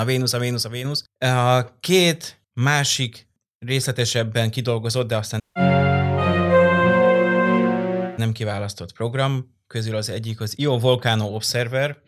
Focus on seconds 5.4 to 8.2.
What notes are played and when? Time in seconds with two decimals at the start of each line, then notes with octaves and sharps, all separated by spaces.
5.55 F#2 C#3 F#3 F5
6.17 F#2 F3 D#5
6.49 C5
6.81 A#2 F#3
7.43 A#2 F#3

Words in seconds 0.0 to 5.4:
a Vénusz, a Vénusz, a Vénusz. A két másik részletesebben kidolgozott, de aztán